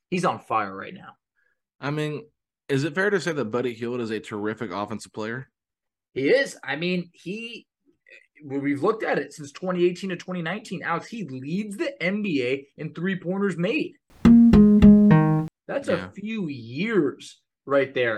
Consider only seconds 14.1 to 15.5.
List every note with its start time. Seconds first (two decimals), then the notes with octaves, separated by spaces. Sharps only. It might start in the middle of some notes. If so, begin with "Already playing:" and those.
14.25 A#3
14.53 G#3
14.82 G#3
15.10 D#3